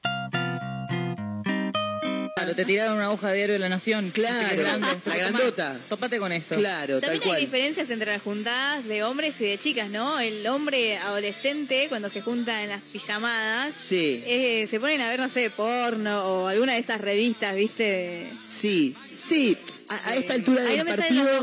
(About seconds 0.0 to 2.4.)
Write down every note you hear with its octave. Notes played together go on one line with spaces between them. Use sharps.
C2 F5
C3 F3 B3 F4 F5
C2
C3 F3 B3 F4
G#2
G3 C4 D#4
G#2 D#5
G3 C4 D#4